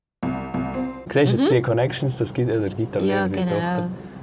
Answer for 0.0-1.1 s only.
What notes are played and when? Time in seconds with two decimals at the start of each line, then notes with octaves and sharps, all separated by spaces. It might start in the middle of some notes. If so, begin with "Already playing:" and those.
0.23 C2
0.54 C2
0.74 C4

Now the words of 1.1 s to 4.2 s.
Siehst jetzt die Connections, das gibt der Gitarrenlehrer, Ja, die genau. Tochter.